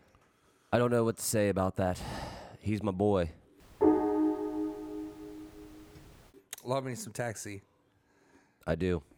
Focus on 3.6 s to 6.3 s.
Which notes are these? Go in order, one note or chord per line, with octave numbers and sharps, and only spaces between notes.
D#4 F#4 G#4 A5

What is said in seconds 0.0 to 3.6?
I don't know what to say about that. He's my boy.